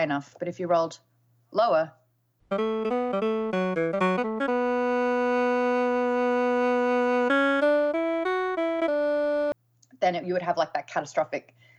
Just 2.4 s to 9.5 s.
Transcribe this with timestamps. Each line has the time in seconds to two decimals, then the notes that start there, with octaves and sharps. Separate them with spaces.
2.51 G3
2.58 A3
2.85 A3
2.90 B3
3.13 G3
3.21 A3
3.53 F#3
3.76 E3
3.93 G3
4.01 F#3
4.18 B3
4.24 A3
4.40 C#4
4.48 B3
7.30 C#4
7.62 D4
7.93 E4
8.25 F#4
8.57 E4
8.82 E4
8.88 D4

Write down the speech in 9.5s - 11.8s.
then it, you would have like that catastrophic